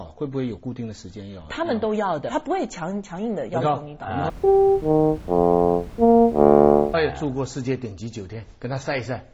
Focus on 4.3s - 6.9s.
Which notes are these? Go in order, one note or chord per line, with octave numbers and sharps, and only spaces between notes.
G4
D#3
F2
A#3
D2